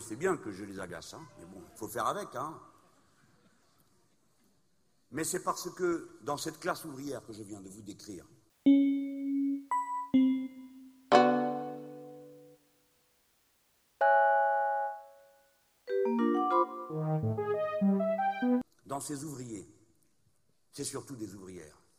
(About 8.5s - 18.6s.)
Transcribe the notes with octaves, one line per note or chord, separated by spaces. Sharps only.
C#4
B5
C4
D3 B3 F#4
C#5 E5 G#5 F#6
G4 B4
A#3
D4 F4 A#4
F#5 D6
F4 C5 B5 C6 D6
D#3
A2
G#4
D#5
G3
E5
G5
B3